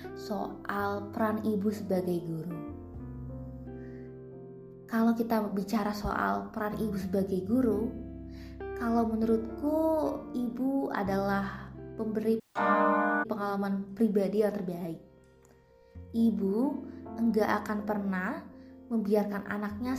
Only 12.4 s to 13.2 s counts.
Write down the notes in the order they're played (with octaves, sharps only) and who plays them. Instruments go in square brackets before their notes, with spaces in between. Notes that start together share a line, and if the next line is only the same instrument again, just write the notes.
[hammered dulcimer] G3 G#3 A#3 D4